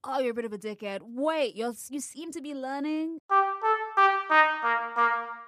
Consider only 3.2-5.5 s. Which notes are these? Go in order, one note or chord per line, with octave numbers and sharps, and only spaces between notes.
G4
A4
G4
D#4
A#3
A#3